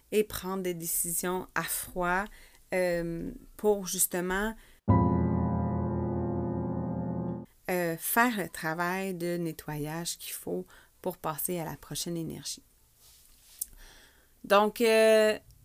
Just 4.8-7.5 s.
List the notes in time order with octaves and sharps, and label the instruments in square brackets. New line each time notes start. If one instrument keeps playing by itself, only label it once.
[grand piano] E1 F2 B5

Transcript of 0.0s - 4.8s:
et prendre des décisions à froid euh, pour justement